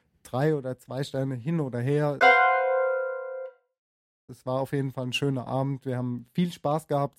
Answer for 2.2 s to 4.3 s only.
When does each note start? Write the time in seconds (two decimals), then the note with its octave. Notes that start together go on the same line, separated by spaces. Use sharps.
2.21 B4 C5 F5 F#5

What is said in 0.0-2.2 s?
drei oder zwei Sterne hin oder her.